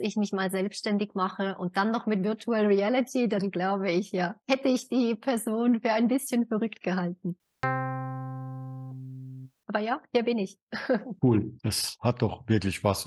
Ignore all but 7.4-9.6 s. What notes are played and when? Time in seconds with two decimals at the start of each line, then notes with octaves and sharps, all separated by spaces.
7.63 C3 C4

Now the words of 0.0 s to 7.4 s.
ich mich mal selbstständig mache, mache und dann noch mit Virtual Reality, dann glaube ich, ja, hätte ich die Person für ein bisschen verrückt gehalten.